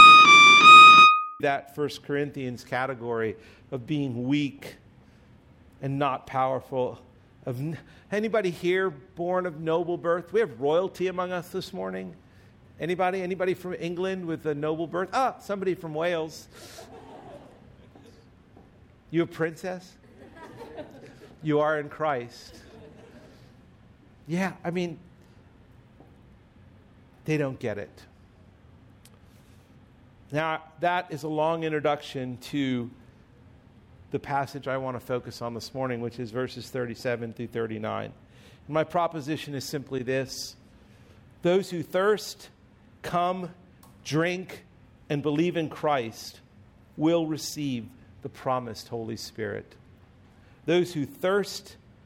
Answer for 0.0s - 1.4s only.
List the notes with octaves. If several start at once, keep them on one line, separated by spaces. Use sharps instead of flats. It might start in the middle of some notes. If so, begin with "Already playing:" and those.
Already playing: D#6
D6
D#6